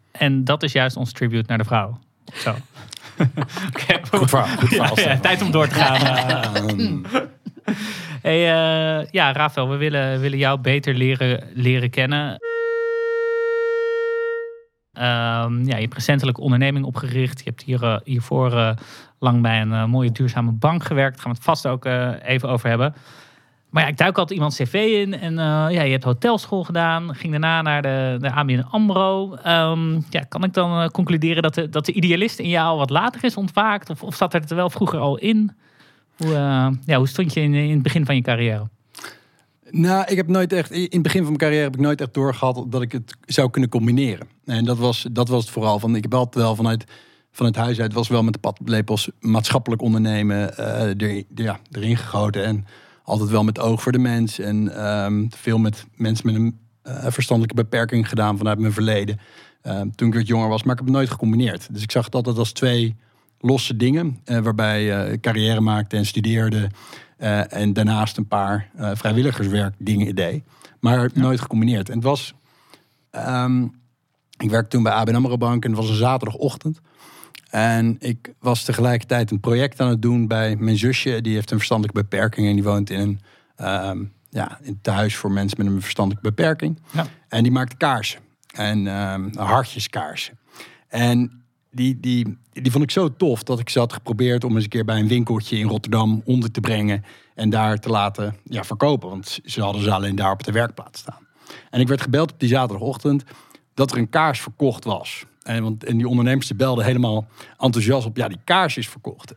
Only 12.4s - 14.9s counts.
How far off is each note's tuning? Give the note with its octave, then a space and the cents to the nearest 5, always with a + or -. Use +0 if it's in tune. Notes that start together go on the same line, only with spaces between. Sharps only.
A#4 -15